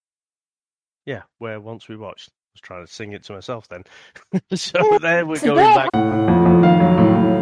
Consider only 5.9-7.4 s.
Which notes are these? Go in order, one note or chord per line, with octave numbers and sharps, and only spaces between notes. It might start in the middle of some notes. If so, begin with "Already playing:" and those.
A2 F#5
A2
F2
F2
D#3 F5
F#3
A2
A2